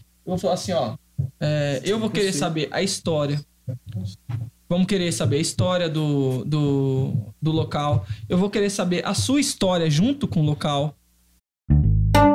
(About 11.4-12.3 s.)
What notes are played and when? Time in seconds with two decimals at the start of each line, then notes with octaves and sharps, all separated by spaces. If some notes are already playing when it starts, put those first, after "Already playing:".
11.70 D2
11.83 G#1
12.15 D4